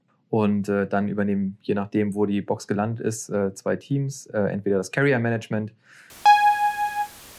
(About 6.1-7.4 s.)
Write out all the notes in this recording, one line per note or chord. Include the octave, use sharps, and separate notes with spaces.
G#5